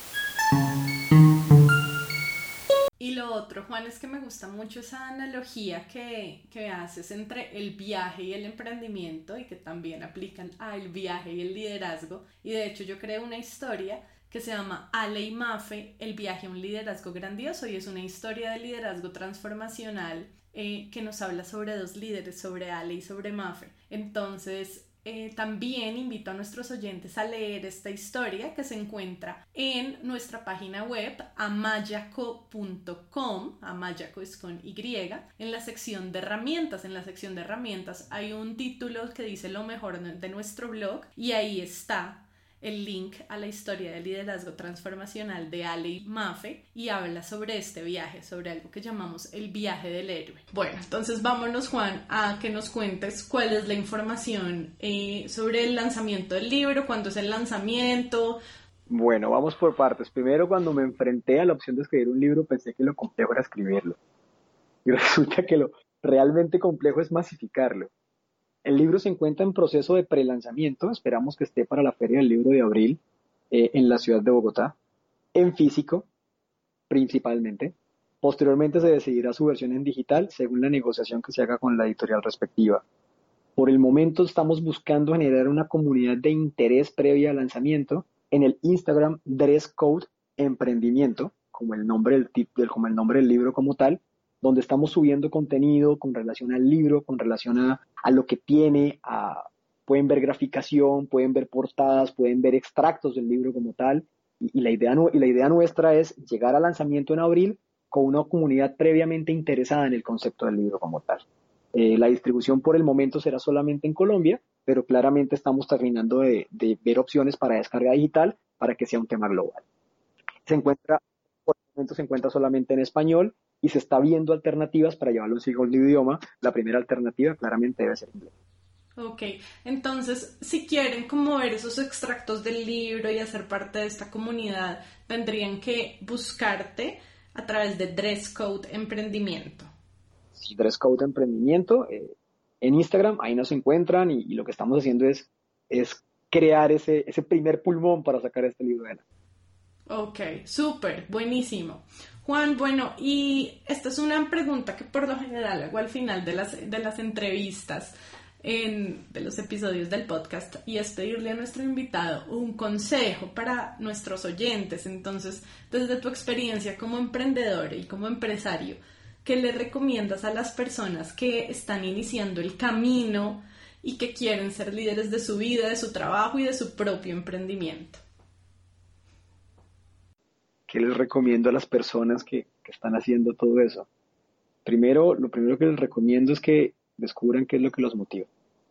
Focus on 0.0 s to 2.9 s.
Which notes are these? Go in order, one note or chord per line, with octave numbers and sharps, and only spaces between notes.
G#6
A5
C#3
C#7
D#3
D3
F6
C#7
C#5